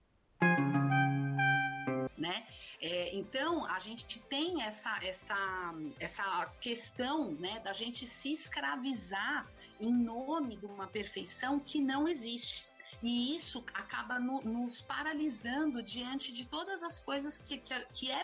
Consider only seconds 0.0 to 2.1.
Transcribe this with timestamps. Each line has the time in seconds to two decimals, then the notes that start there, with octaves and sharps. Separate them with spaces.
0.42 F3 G#5
0.58 C#3
0.74 C#3
0.91 G5
1.38 G5
1.87 C3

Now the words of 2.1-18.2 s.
né? É, então, a gente tem essa, essa, essa questão né, da gente se escravizar em nome de uma perfeição que não existe. E isso acaba no, nos paralisando diante de todas as coisas que, que, que é